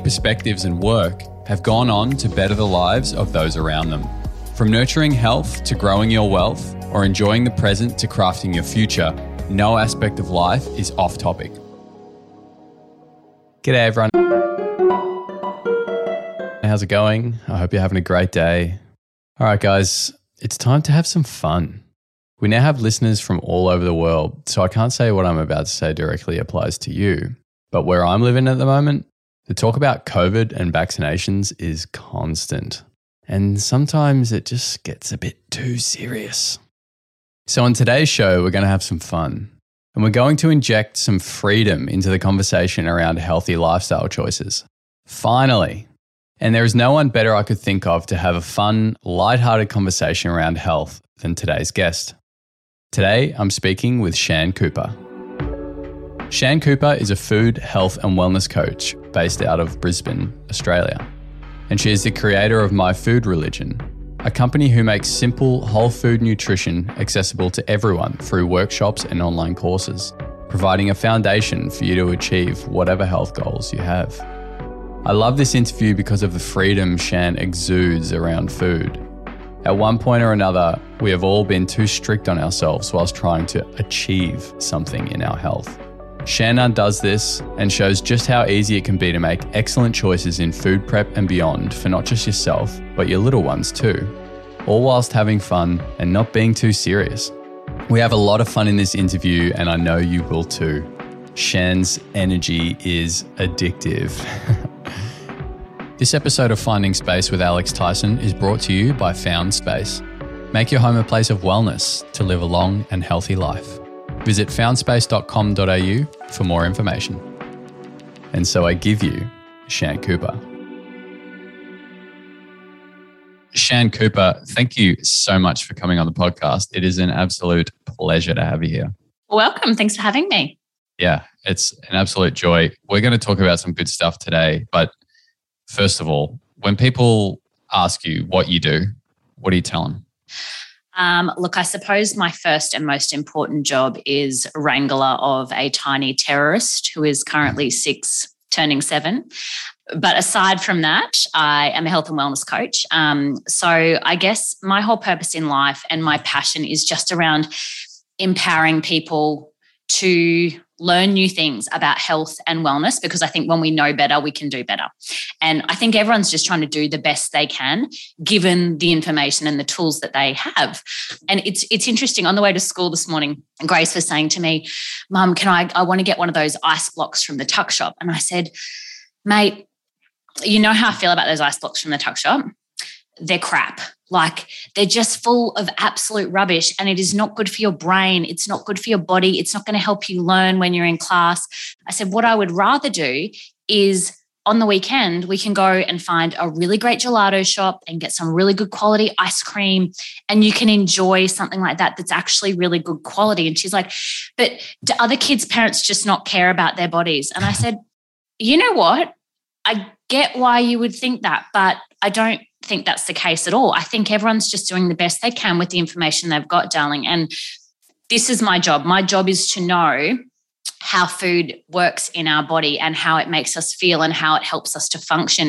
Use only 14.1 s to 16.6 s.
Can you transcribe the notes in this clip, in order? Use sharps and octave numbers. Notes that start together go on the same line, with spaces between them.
F4
D5
G#4
F#4
B5
D5
B5
A#4
E5
E5
C5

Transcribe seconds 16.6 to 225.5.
How's it going? I hope you're having a great day. All right, guys, it's time to have some fun. We now have listeners from all over the world, so I can't say what I'm about to say directly applies to you. But where I'm living at the moment, the talk about COVID and vaccinations is constant. And sometimes it just gets a bit too serious. So, on today's show, we're going to have some fun. And we're going to inject some freedom into the conversation around healthy lifestyle choices. Finally, and there is no one better I could think of to have a fun, light-hearted conversation around health than today's guest. Today, I'm speaking with Shan Cooper. Shan Cooper is a food, health, and wellness coach based out of Brisbane, Australia. And she is the creator of My Food Religion, a company who makes simple, whole food nutrition accessible to everyone through workshops and online courses, providing a foundation for you to achieve whatever health goals you have. I love this interview because of the freedom Shan exudes around food. At one point or another, we have all been too strict on ourselves whilst trying to achieve something in our health. Shan does this and shows just how easy it can be to make excellent choices in food prep and beyond for not just yourself, but your little ones too, all whilst having fun and not being too serious. We have a lot of fun in this interview, and I know you will too. Shan's energy is addictive. this episode of Finding Space with Alex Tyson is brought to you by Found Space. Make your home a place of wellness to live a long and healthy life. Visit foundspace.com.au for more information. And so I give you Shan Cooper. Shan Cooper, thank you so much for coming on the podcast. It is an absolute pleasure to have you here. Welcome. Thanks for having me. Yeah, it's an absolute joy. We're going to talk about some good stuff today. But first of all, when people ask you what you do, what do you tell them? Um, look, I suppose my first and most important job is wrangler of a tiny terrorist who is currently six, turning seven. But aside from that, I am a health and wellness coach. Um, so I guess my whole purpose in life and my passion is just around empowering people to learn new things about health and wellness because I think when we know better, we can do better. And I think everyone's just trying to do the best they can given the information and the tools that they have. And it's it's interesting on the way to school this morning, Grace was saying to me, "Mum, can I I want to get one of those ice blocks from the tuck shop." And I said, "Mate, you know how I feel about those ice blocks from the tuck shop? They're crap. Like they're just full of absolute rubbish and it is not good for your brain. It's not good for your body. It's not going to help you learn when you're in class. I said, what I would rather do is on the weekend, we can go and find a really great gelato shop and get some really good quality ice cream. And you can enjoy something like that that's actually really good quality. And she's like, but do other kids' parents just not care about their bodies? And I said, you know what? I get why you would think that, but I don't think that's the case at all. I think everyone's just doing the best they can with the information they've got, darling. And this is my job. My job is to know how food works in our body and how it makes us feel and how it helps us to function